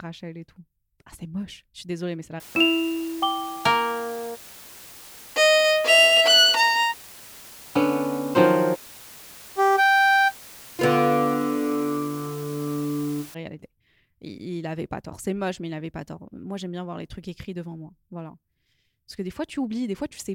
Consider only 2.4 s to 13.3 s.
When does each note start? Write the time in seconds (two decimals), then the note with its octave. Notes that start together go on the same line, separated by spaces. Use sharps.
2.56 E4 E7 F7
3.22 G5 D6 G7
3.65 A#3 A#4
5.36 D#5
5.85 E5 F7
6.26 F#6
6.56 A#5
7.75 D3 B3 C#4
8.35 D#3 F3 F#3 C5
9.58 G4
9.78 G5
10.79 D3 B3 F4